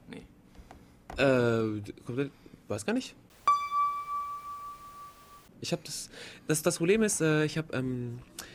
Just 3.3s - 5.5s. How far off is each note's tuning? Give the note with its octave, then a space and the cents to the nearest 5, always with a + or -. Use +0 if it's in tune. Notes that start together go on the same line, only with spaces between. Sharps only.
D6 -30